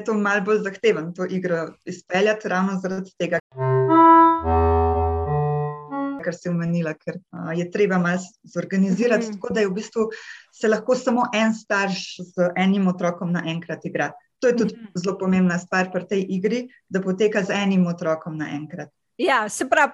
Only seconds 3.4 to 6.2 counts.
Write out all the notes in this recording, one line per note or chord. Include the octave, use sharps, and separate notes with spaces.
C3
E4
E2
E2
D3
C#4